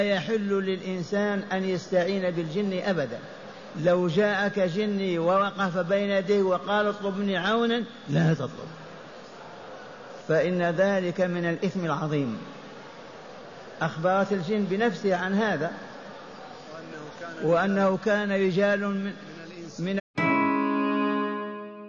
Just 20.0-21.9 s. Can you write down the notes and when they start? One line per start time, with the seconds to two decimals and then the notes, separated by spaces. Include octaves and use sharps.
20.18 G#3 C#4 E4